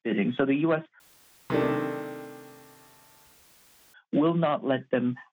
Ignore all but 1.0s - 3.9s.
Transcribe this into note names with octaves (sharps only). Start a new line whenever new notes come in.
C3 D#3 A3 D4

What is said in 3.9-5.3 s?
will not let them